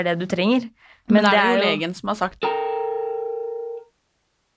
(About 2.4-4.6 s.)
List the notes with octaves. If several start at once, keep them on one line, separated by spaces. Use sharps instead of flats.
A4 A#4 G5 A#5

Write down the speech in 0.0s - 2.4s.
er det du trenger. Men, det er jo legen som har sagt